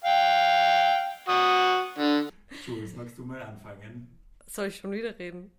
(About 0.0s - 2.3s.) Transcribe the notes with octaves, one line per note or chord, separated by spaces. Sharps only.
F5 G5
F#4 D#6
D3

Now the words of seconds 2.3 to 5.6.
Jules, magst du mal anfangen? Soll ich schon wieder reden?